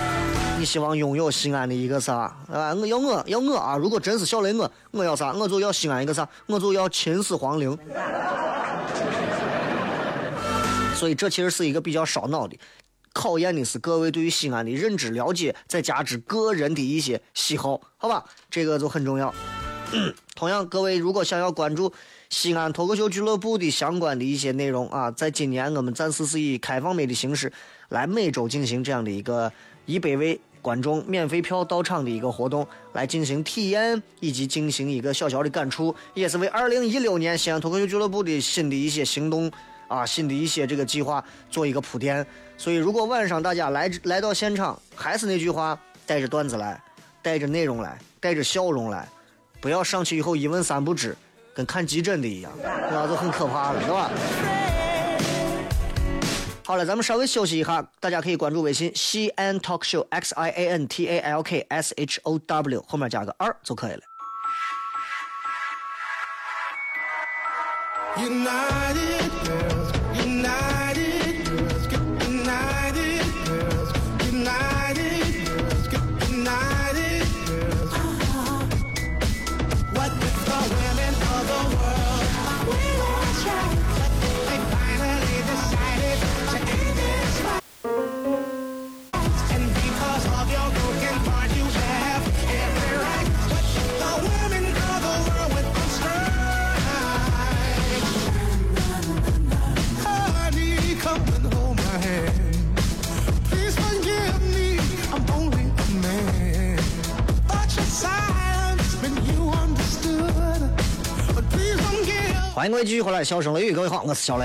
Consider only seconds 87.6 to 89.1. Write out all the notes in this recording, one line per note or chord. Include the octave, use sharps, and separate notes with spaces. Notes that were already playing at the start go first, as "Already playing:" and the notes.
A#3
C4
C#4
C4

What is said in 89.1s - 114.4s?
欢迎各位继续回来，笑声雷雨，各位好，我是小雷。